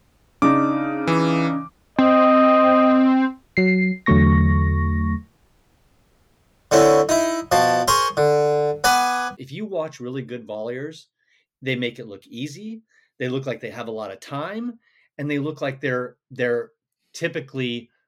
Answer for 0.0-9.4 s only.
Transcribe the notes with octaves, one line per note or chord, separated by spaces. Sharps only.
C#3 D4 D#4 D6
E3
C4 D#5
F#3 C7
E2 D3 F#3 A3 C#6 A#6
D3 C4 C#4 E4
D#4 E4
B2 F3 A5
G#4 A#4 C5 C6 C#6
D3
B3 B4 G#5 B5 D6